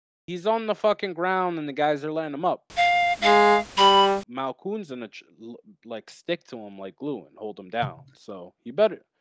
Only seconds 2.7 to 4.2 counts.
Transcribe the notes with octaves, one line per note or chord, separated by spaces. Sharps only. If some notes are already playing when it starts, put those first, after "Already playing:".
F5
G#3 F5
G3 B5